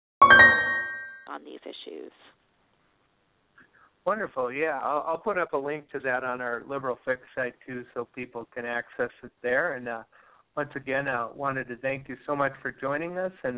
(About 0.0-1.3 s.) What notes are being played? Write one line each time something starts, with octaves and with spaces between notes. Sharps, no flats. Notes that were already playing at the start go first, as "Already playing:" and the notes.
C#6
G6
A#6